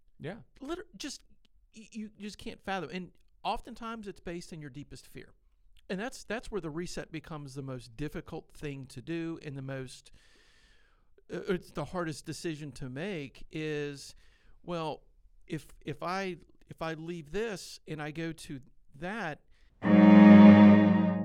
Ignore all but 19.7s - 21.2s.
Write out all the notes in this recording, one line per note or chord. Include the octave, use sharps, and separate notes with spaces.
G#2 F#3 G#3 D#4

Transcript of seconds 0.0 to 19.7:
Yeah. liter- just you just can't fathom. And oftentimes it's based in your deepest fear. And that's that's where the reset becomes the most difficult thing to do and the most uh, it's the hardest decision to make is well if if i if i leave this and i go to that